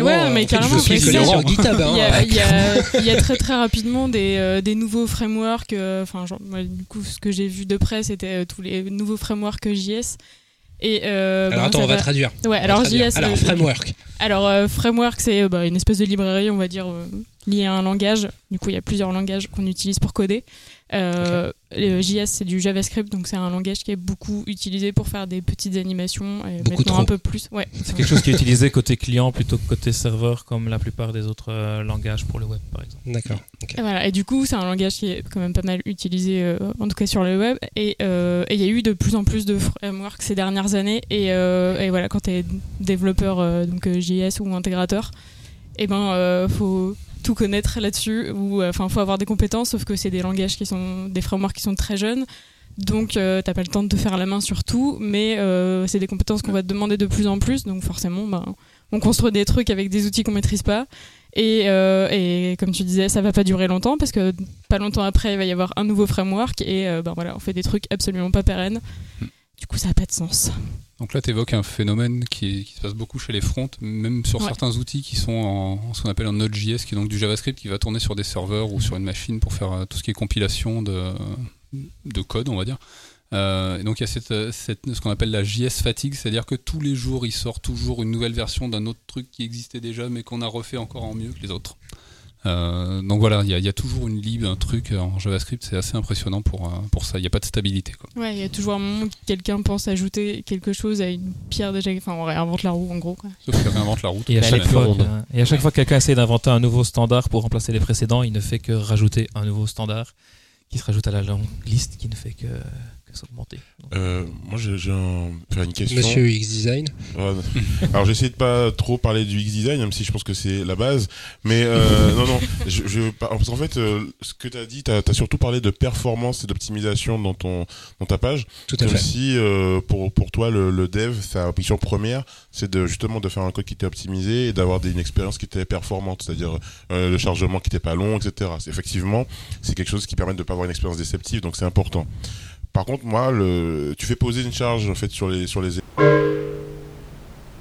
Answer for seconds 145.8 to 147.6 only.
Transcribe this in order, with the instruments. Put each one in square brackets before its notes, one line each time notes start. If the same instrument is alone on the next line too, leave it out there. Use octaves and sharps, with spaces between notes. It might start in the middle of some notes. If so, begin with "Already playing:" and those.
[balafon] D3 D#4 G#4 A#4 D5